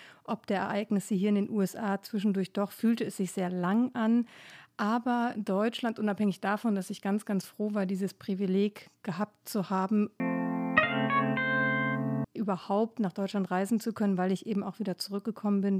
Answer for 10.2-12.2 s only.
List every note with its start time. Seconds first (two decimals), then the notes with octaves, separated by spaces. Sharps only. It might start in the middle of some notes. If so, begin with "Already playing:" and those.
Already playing: F3 A3 C4
10.78 D#5
10.83 C#3 A3 C4 F5
11.10 C#5
11.37 C5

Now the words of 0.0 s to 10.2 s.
ob der Ereignisse hier in den USA zwischendurch doch, fühlte es sich sehr lang an. Aber Deutschland, unabhängig davon, dass ich ganz, ganz froh war, dieses Privileg gehabt zu haben,